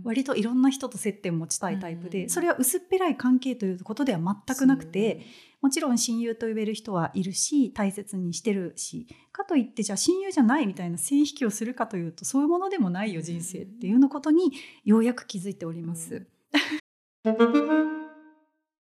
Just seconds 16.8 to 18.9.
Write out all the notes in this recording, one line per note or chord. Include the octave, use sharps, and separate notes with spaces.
A3
A#3
D4
D#4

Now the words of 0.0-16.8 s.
割といろんな人と接点持ちたいタイプで、うんそれは薄っぺらい関係ということでは全くなくて、もちろん親友と呼べる人はいるし大切にしてるしかといってじゃあ親友じゃないみたいな線引きをするかというとそういうものでもないよ人生っていうのことにようやく気づいております。